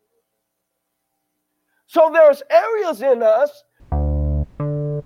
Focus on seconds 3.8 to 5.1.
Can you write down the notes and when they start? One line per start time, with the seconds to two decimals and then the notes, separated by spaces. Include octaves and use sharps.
3.92 D2
4.60 D3